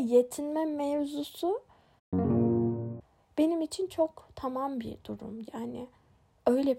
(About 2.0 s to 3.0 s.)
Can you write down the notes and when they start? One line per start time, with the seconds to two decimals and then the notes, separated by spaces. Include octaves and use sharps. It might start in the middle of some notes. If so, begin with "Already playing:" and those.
2.13 F#2
2.18 A#3
2.24 C#3
2.30 A#2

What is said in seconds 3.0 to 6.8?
benim için çok tamam bir durum. Yani öyle